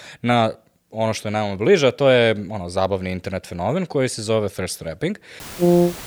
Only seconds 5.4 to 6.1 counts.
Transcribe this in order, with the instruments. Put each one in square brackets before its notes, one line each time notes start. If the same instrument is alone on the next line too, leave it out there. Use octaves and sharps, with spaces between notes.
[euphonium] F3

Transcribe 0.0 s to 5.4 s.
na ono što je nama bliže, a to je ono, zabavni internet fenomen koji se zove thirst trapping.